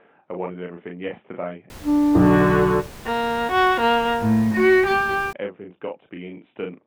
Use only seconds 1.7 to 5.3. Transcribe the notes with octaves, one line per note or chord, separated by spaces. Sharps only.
D4
B1 D3 F#4
A#3
F#4
A#3
A2
F#4
G4